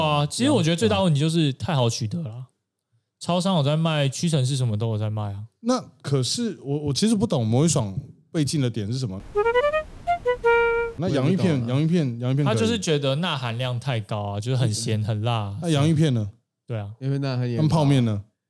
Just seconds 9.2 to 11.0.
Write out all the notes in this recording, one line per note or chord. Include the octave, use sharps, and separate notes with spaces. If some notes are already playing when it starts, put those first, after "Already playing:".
G#4
A#4
B4
D5
D#5
F5
B4
A#4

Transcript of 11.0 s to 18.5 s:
那我也不洋芋片懂啊洋芋片洋芋片可以，他就是觉得钠含量太高啊，就是很咸很辣。那洋芋片呢？对啊，因为那很严那泡面呢？